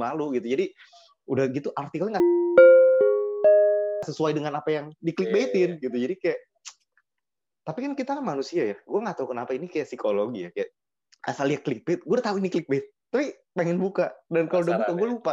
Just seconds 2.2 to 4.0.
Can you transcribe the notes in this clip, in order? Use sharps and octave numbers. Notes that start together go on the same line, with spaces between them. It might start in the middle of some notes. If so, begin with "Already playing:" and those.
Already playing: F4
C5
G#4
D#5